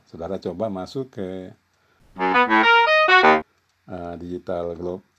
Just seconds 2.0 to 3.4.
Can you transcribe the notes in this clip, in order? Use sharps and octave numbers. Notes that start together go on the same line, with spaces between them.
F#2
B3
A2
A#4
D#5
F#4
D#2